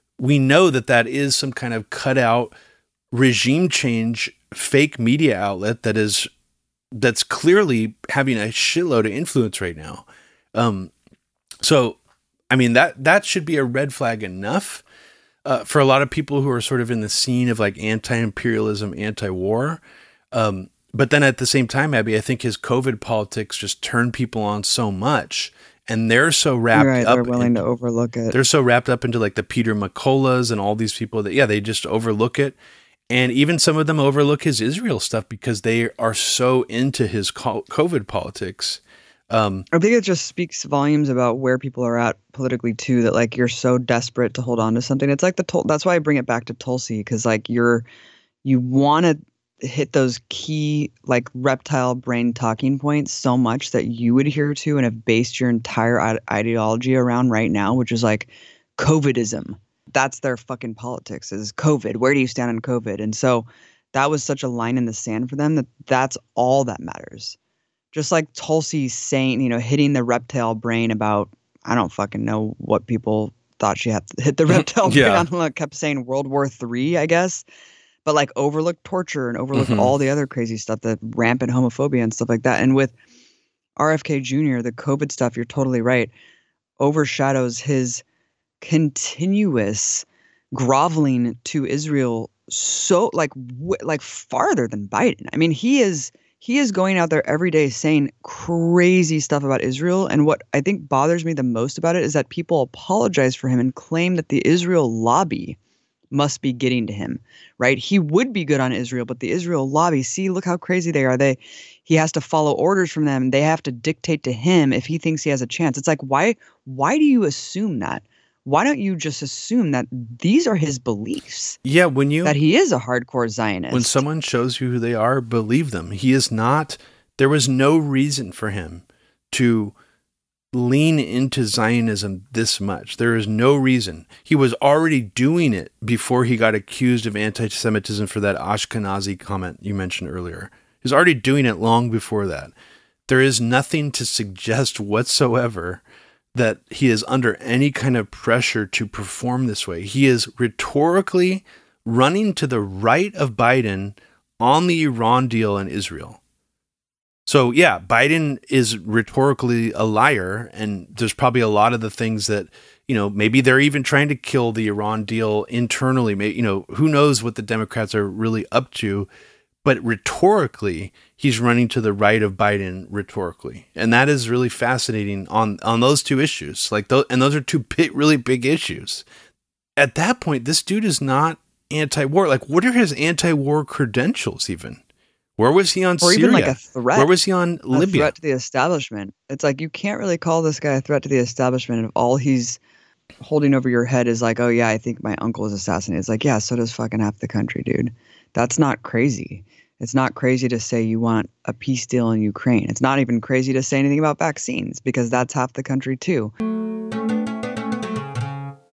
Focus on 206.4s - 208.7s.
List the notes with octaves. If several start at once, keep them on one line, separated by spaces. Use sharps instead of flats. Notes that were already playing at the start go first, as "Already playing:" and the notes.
Already playing: F#3 A3
A3 C#4
B3 D4
C#4 E4
B3 D4
A3 C#4
B3
F#3 A3
C#3
B2
C#3